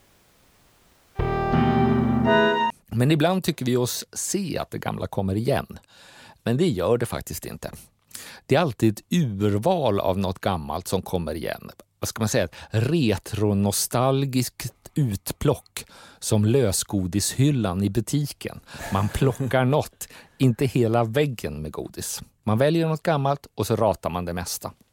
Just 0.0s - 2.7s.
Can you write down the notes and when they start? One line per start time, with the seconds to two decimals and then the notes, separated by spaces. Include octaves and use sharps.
1.19 D#1 G4
1.52 D#2 B2 E3 A3
2.26 E4 G#4 B4 A#5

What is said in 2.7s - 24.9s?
Men ibland tycker vi oss se att det gamla kommer igen. Men det gör det faktiskt inte. Det är alltid ett urval av något gammalt som kommer igen. Vad ska man säga? Ett retronostalgiskt utplock som lösgodishyllan i butiken. Man plockar något, inte hela väggen med godis. Man väljer något gammalt och så ratar man det mesta.